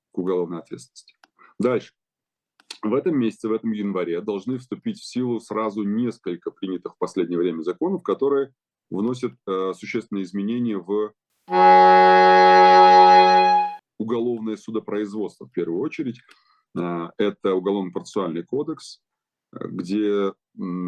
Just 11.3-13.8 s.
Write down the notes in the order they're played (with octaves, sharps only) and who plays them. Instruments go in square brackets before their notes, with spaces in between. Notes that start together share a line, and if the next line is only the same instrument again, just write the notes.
[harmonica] F#3 G#5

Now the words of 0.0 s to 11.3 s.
уголовной ответственности. Дальше. В этом месяце, в этом январе должны вступить в силу сразу несколько принятых в последнее время законов, которые вносят э, существенные изменения в